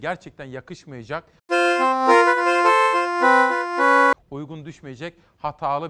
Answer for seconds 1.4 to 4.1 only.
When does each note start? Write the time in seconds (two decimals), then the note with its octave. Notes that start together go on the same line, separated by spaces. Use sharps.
1.51 F4 C5
1.79 C4
2.07 F4 A#4
2.27 B4
2.36 F4
2.46 C5
2.64 A4 C5
2.93 F4
3.21 C4 B4
3.50 F4
3.78 C#4 B4